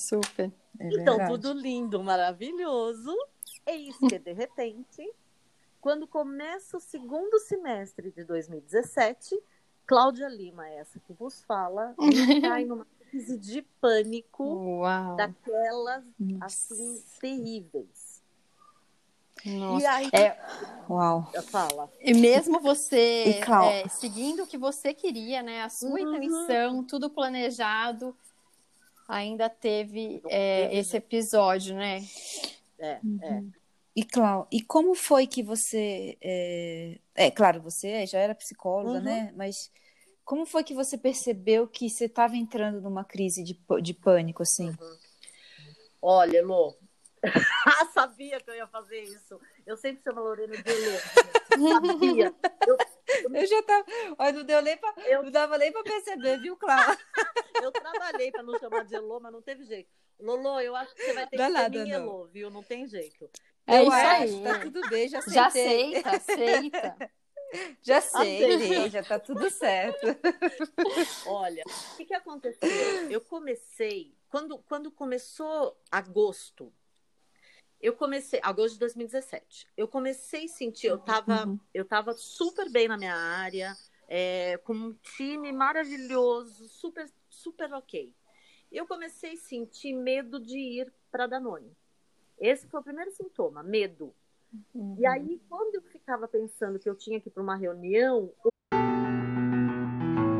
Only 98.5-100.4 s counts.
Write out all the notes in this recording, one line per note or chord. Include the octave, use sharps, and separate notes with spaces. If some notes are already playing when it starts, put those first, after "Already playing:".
B2 G4 A4
B2
B2
B2
B2
B2
B2
B2
E3
A2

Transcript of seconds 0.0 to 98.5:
Super. É então, verdade. tudo lindo, maravilhoso. Eis que, de repente, quando começa o segundo semestre de 2017, Cláudia Lima, essa que vos fala, cai numa crise de pânico Uau. daquelas assim terríveis. Nossa. E aí, É, uau. fala. E mesmo você E é, seguindo o que você queria, né? A sua Uhum. intenção, tudo planejado, ainda teve é, esse episódio, né? É, Uhum. é. E Clau, e como foi que você é, é, claro, você já era psicóloga, Uhum. né? Mas como foi que você percebeu que você estava entrando numa crise de, de pânico, assim? Olha, Lô. Sabia que eu ia fazer isso. Eu sempre chamo a Lorena de Elô. Sabia. Eu, Eu já tava, olha, não deu nem pra, Eu- não dava nem para perceber, viu, Clau? eu trabalhei para não chamar de Elô, mas não teve jeito. Lolo, eu acho que você vai ter Dá que ser nada, minha não. Elô, viu? Não tem jeito. É Eu isso acho, aí. Tá tudo bem, já Já aceita, aceita. Já Aceita. sei, já tá tudo certo. Olha, o que, que aconteceu? Eu comecei, quando, quando começou agosto, eu comecei, agosto de 2017, eu comecei a sentir, eu tava, Uhum. eu tava super bem na minha área, é, com um time maravilhoso, super, super ok. Eu comecei a sentir medo de ir para Danone. Esse foi o primeiro sintoma, medo. E aí, quando eu ficava pensando que eu tinha que ir para uma reunião, o